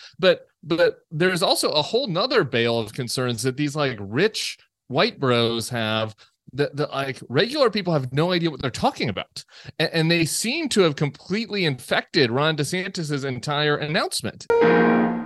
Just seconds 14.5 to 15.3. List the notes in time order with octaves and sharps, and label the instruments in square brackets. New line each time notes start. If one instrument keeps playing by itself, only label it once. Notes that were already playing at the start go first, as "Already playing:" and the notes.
Already playing: [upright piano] A#4
[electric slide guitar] F3 A#3 D#4 G#4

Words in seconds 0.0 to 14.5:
But but there's also a whole nother bale of concerns that these like rich white bros have that, that like regular people have no idea what they're talking about. And, and they seem to have completely infected ron desantis's entire announcement.